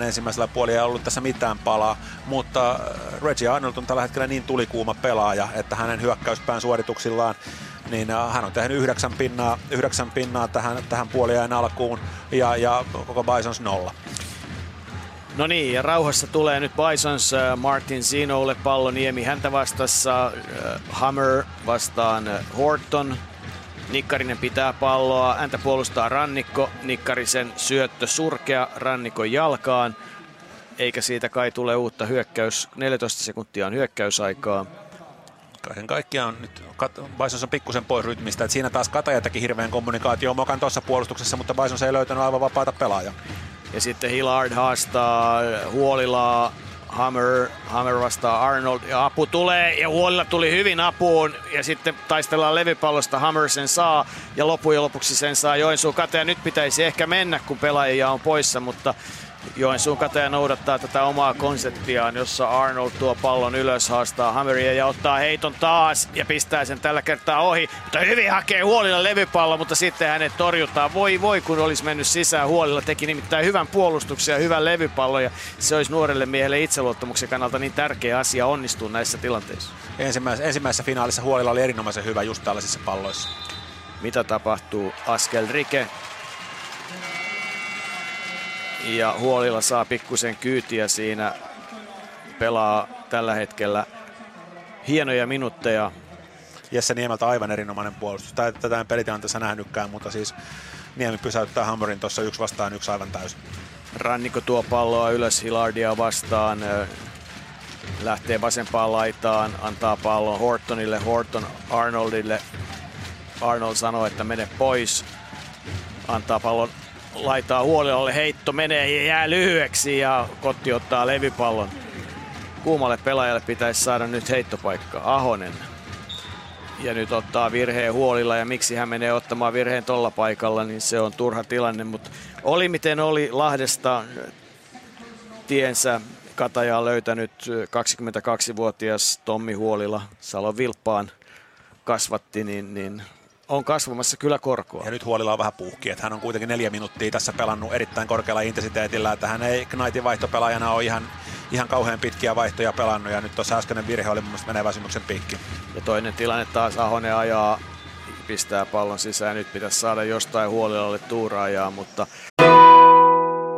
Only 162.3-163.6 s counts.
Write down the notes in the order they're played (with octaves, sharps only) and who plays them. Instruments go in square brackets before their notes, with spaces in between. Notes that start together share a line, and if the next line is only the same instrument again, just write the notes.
[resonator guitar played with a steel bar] E3 B3 F#4 B4